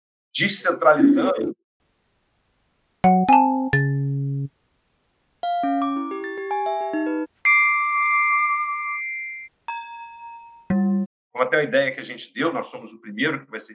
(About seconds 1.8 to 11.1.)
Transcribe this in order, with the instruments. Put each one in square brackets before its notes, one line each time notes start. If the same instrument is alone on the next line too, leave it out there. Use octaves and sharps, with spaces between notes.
[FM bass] F#3 [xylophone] F#5
[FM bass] C4 [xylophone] G#5 A5
[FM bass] C#3 [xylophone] A6
[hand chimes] F5
C#4
D6
E4
G4
A6
G4
G#5
E5
G4
D#4
B4
[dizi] D6 [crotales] C7 D7
[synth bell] A#5
G3